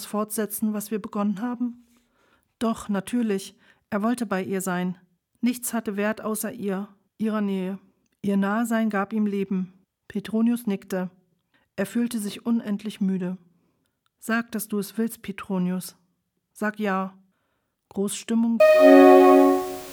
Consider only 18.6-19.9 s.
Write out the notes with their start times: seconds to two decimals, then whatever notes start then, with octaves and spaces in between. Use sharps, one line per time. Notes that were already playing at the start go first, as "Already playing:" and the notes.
Already playing: D#5
18.76 C#4 F#4